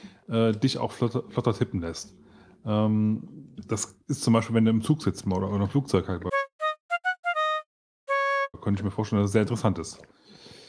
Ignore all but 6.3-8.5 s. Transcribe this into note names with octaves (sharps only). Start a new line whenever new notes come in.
C#5
D#5
F5
F#5
F5
D#5
C#5